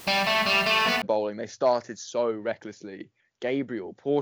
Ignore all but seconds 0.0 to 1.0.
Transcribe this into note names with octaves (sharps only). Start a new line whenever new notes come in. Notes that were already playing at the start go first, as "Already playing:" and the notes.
G3
A3
G3
A3
B3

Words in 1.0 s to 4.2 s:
bowling. They started so recklessly. Gabriel, poor